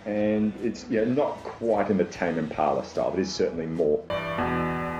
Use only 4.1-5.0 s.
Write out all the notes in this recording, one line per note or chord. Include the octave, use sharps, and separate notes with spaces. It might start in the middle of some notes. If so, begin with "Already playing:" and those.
Already playing: G2 E3 D5
E2 B2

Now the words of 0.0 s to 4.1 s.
and it's you know, not quite in the Tame Impala style, but it's certainly more